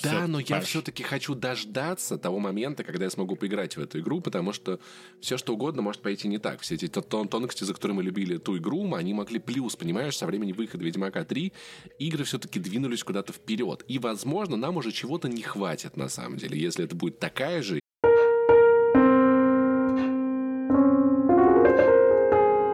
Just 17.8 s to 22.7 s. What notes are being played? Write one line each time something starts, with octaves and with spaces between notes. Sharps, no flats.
A#4
A#4
C4
C4
C#4
F4
F#4
G#4
A#4
C5
C5
A#4
G#4
G#4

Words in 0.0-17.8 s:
Да, но я все-таки хочу дождаться того момента, когда я смогу поиграть в эту игру, потому что все, что угодно может пойти не так. Все эти тон тонкости, за которые мы любили эту игру, они могли плюс, понимаешь, со времени выхода Ведьмака 3 игры все-таки двинулись куда-то вперед. И, возможно, нам уже чего-то не хватит, на самом деле, если это будет такая же